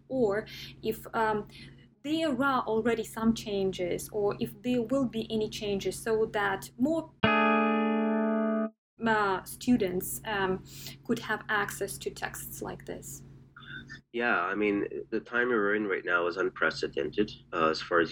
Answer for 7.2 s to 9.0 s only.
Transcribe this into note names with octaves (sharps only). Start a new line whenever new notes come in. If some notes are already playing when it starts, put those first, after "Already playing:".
A3 D4 G#4